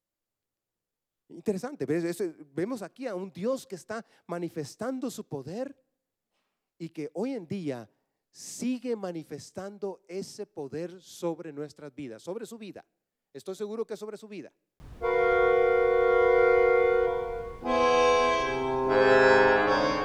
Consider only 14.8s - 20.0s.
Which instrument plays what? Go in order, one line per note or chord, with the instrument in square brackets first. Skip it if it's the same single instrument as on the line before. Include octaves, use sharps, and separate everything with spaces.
[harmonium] F#4 A#4 B4 F5
[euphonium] B3 [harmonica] E4 G#4 C5
[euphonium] C3
[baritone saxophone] G#2 [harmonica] E5
[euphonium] D3 [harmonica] C4 C#5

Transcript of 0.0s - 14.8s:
Interesante, vemos aquí a un Dios que está manifestando su poder y que hoy en día sigue manifestando ese poder sobre nuestras vidas, sobre su vida. Estoy seguro que sobre su vida